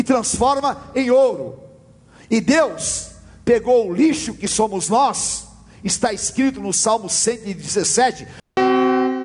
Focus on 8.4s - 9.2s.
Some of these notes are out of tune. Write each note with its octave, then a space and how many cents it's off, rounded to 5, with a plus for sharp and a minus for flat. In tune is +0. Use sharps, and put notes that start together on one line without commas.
C4 -10 F#4 +35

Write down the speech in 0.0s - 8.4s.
transforma em ouro. E Deus pegou o lixo que somos nós, está escrito no Salmo 117